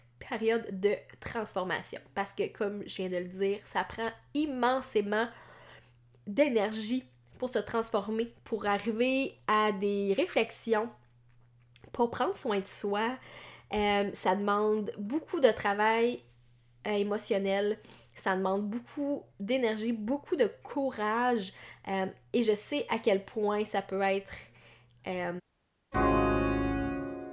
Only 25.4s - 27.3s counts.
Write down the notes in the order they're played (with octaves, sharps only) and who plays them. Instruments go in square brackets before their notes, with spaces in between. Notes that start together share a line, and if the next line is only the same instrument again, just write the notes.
[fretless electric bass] G#1 C#2 A2 [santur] F3 G#3 F#4 [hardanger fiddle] C#4